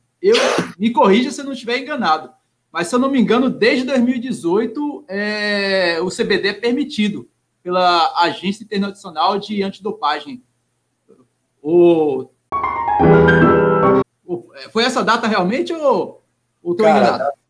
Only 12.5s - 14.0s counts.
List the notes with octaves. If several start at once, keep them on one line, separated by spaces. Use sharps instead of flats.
C#6
C6
A#5
G#5
E1 E2 E3 G3 G5
F6
G6
E1 E2 E3 G3 E6
C3 G3 C#6